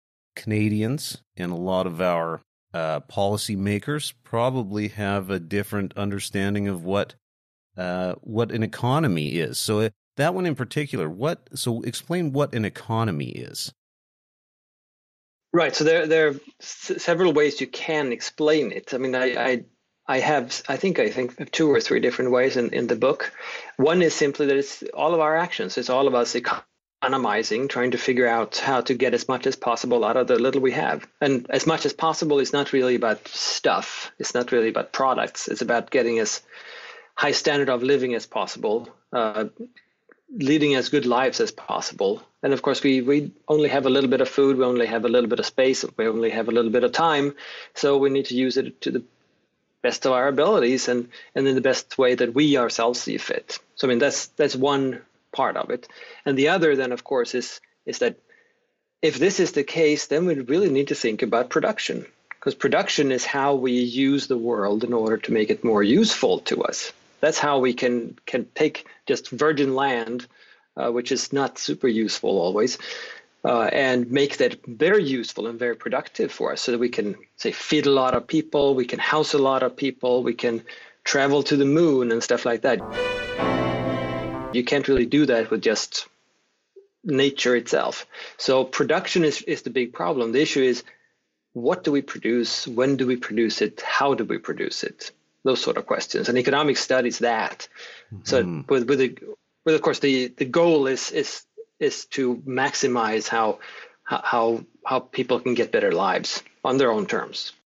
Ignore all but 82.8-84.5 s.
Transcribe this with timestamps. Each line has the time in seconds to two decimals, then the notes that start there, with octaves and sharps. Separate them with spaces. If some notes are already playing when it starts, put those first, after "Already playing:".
Already playing: A2 G3 B3 F4
82.93 B4 D5
83.38 B1 A2 E3 A3 C4 E4
83.84 C4 E4
84.34 C3